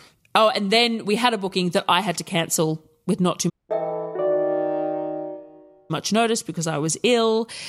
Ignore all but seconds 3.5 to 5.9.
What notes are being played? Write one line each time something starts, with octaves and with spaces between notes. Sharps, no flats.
E3 A4 D#5 E5 G5
D#3 F#4 D5